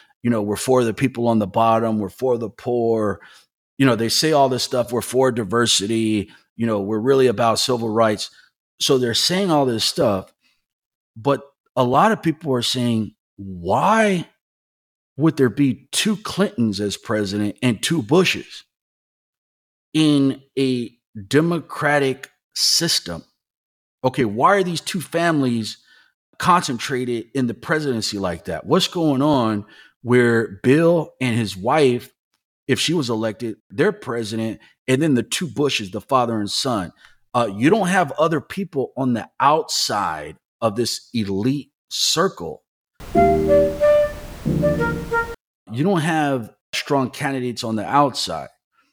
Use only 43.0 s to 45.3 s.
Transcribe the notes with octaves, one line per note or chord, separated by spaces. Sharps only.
D#2 D#3 G3 F5
D5
D5
D#2 D3 F3
D5
A#4
A#4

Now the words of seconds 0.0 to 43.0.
you know, we're for the people on the bottom, we're for the poor. You know, they say all this stuff, we're for diversity, you know, we're really about civil rights. So they're saying all this stuff, but a lot of people are saying, why would there be two Clintons as president and two Bushes in a democratic system? Okay, why are these two families concentrated in the presidency like that? What's going on where Bill and his wife, if she was elected, they're president, and then the two Bushes, the father and son. Uh, you don't have other people on the outside of this elite circle.